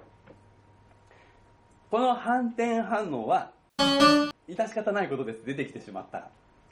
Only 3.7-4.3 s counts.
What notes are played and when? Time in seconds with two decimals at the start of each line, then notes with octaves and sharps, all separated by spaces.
3.79 C#4
4.00 D4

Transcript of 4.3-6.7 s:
致し方ないことです。出てきてしまったら。